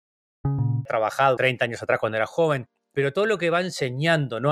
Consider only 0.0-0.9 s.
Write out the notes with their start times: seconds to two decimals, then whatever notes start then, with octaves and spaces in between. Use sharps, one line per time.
0.45 C#3
0.58 A#2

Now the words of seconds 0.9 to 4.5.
trabajado 30 años atrás cuando era joven, pero todo lo que va enseñando, ¿no?